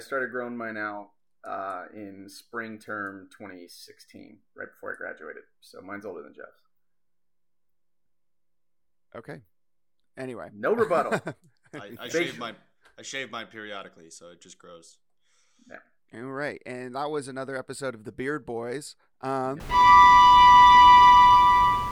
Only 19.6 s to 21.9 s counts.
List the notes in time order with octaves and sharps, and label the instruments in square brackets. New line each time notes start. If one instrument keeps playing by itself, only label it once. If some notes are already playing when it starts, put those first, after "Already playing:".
[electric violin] B5 D6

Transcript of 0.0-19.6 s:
started growing mine out uh, in spring term 2016, right before I graduated. So mine's older than Jeff's. Okay. Anyway, No rebuttal. I, I shave you. mine. I shave mine periodically, so it just grows. Yeah. All right, and that was another episode of the Beard Boys. Um,